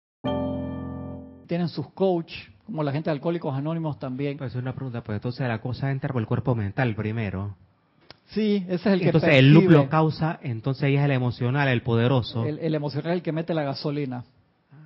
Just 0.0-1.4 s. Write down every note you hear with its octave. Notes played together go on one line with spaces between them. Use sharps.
F1 G3 D5 F#5 A5 G7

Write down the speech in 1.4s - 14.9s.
tienen sus coach, como la gente de Alcohólicos Anónimos también. Pues una pregunta, pues entonces la cosa entra por el cuerpo mental primero. Sí, ese es el que Entonces el loop lo causa, entonces ahí es el emocional, el poderoso. El, emocional es el que mete la gasolina.